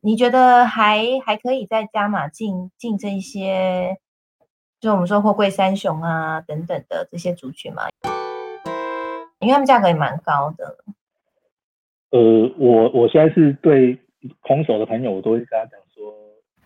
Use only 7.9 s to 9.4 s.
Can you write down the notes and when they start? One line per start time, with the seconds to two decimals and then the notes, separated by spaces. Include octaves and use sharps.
8.04 F#4 A4 B4 G5 D6
8.66 E4 A#4 C5 E5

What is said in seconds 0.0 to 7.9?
你觉得还还可以再加码进进这一些，就我们说货柜三雄啊等等的这些族群嘛？